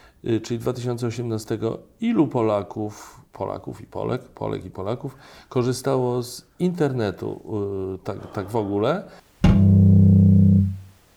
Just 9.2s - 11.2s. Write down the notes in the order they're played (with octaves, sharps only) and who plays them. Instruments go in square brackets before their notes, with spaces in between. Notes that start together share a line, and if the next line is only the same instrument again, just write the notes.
[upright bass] G2 E3